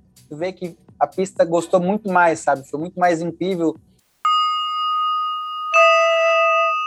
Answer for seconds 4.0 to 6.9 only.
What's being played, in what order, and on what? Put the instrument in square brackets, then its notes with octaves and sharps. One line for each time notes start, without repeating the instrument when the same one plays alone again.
[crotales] D#6
[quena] E5 [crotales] D#6 E7